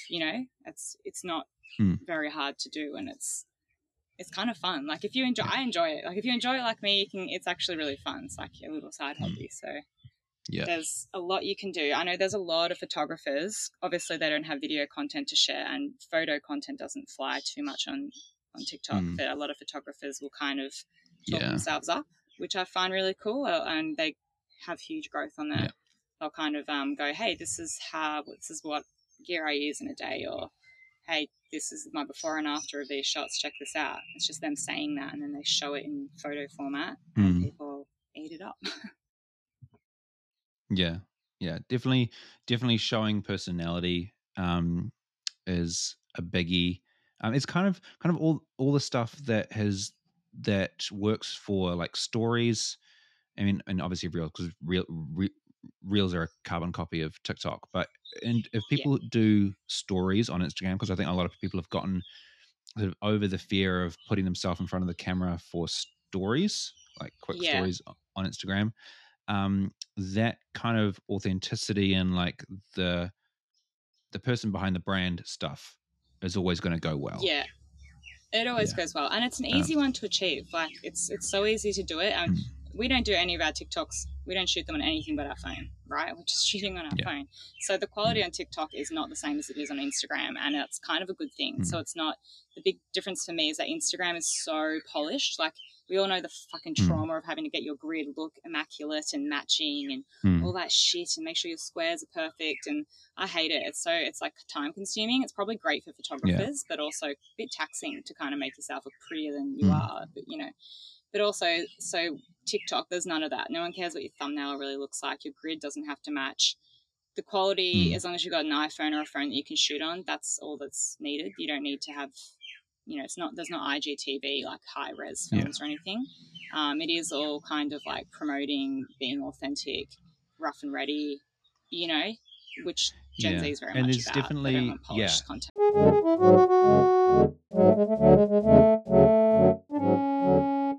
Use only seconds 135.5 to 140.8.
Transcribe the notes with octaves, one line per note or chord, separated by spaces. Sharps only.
G#4
F#2 D3 G#3 G#4
A4
G#4
E4
G#2 F#3 F#4
F#4
F#4
F#2 C#3 G#3
E2 D3 G#3
G#2 F#3 G#3
A3
G#3
A3
D2 D3 F#3 A3
G#3
G#3
E2 C#3 G#3 A3
D2 C#3 F#3 A3
F#2 D3 F#3
D4
G#2 F#3 C#4
E2 D3 F#3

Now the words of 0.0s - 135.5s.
You know, it's it's not Mm. very hard to do, and it's it's kind of fun. Like if you enjoy, I enjoy it. Like if you enjoy it like me, you can. It's actually really fun. It's like a little side hobby. So Yeah. there's a lot you can do. I know there's a lot of photographers. Obviously, they don't have video content to share, and photo content doesn't fly too much on on TikTok. Mm. But a lot of photographers will kind of talk Yeah. themselves up, which I find really cool, uh, and they have huge growth on that. Yeah. They'll kind of um, go, "Hey, this is how this is what gear I use in a day," or "Hey, this is my before and after of these shots. Check this out." It's just them saying that, and then they show it in photo format, and Mm. people eat it up. Yeah, yeah, definitely, definitely showing personality um, is a biggie. Um, it's kind of, kind of all all the stuff that has that works for like stories. I mean, and obviously reels because real re, reels are a carbon copy of TikTok. But and if people do stories on Instagram, because I think a lot of people have gotten sort of over the fear of putting themselves in front of the camera for stories, like quick Yeah. stories on Instagram. Um, that kind of authenticity and like the the person behind the brand stuff is always going to go well. Yeah. It always Yeah. goes well. And it's an Um, easy one to achieve. Like it's it's so easy to do it. And Mm. we don't do any of our TikToks. We don't shoot them on anything but our phone, right? We're just shooting on our Yeah. phone. So the quality on TikTok is not the same as it is on Instagram. And it's kind of a good thing. Mm. So it's not the big difference for me is that Instagram is so polished. Like we all know the fucking Mm. trauma of having to get your grid look immaculate and matching and Hmm. all that shit and make sure your squares are perfect and I hate it. It's so it's like time consuming. It's probably great for photographers, but also a bit taxing to kind of make yourself look prettier than you Mm. are. But you know, but also so TikTok, there's none of that. No one cares what your thumbnail really looks like. Your grid doesn't have to match. The quality, Mm. as long as you've got an iPhone or a phone that you can shoot on, that's all that's needed. You don't need to have, you know, it's not there's not IGTV like high res Yeah. films or anything. Um, it is all kind of like promoting being authentic, rough and ready, you know, which Gen Yeah. Z is very And much there's about. Definitely- yeah, content.